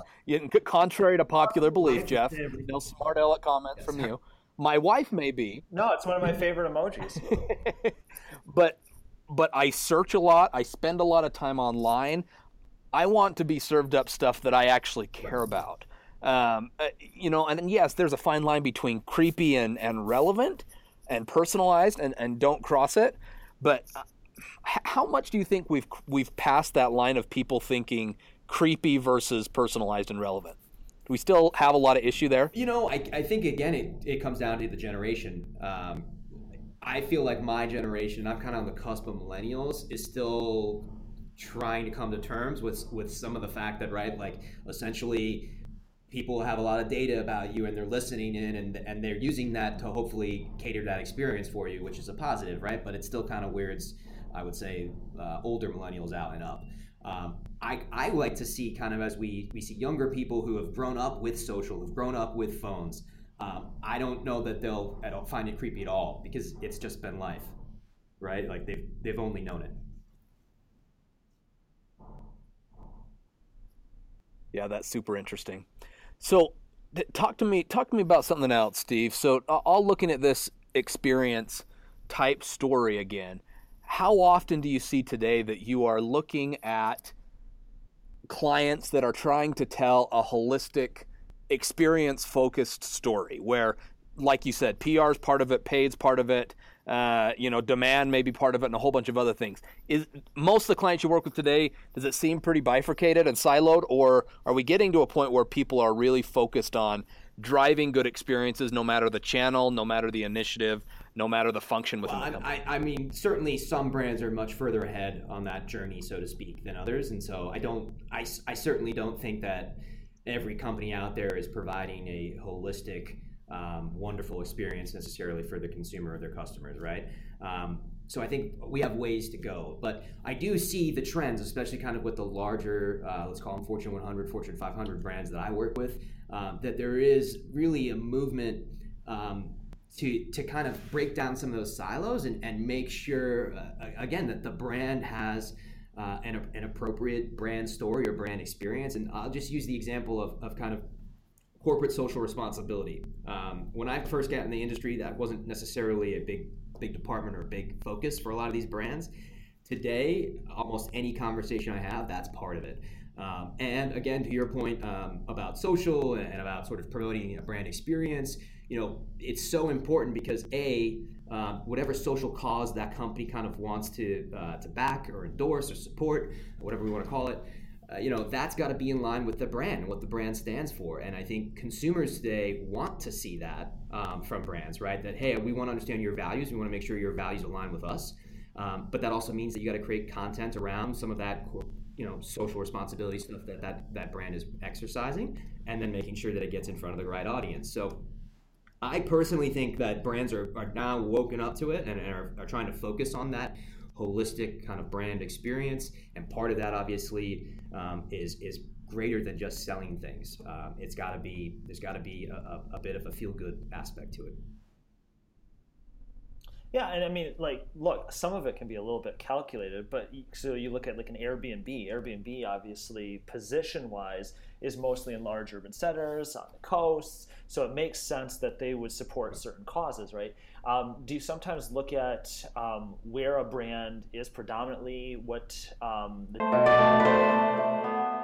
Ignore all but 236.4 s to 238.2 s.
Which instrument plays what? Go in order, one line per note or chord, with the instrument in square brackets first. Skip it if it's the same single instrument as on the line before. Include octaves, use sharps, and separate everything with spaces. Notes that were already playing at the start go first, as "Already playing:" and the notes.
Already playing: [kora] A3 C5
B2
D5
A3
B4
A3 C5
A3
A3
B3